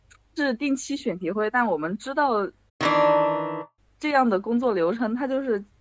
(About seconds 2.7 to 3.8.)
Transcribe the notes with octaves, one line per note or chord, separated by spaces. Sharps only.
D#3 E3 D4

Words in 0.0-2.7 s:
是定期选题会，但我们知道